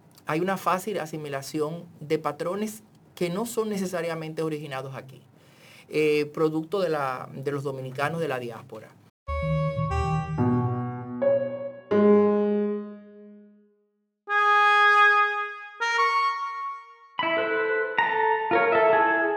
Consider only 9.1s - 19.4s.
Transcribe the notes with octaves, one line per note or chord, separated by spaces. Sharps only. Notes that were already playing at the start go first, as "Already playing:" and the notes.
D2 C#5
D#3
A#2
D#2 G4
D#3
B2
C#5
G#3
G#4
A#4
C#6
E4 B5
A4 B4 C5
A4 A#5
F4 A#4 C#5
A4 E5
E4 G#4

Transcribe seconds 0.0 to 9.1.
hay una fácil asimilación de patrones que no son necesariamente originados aquí, eh, producto de, la, de los dominicanos de la diáspora.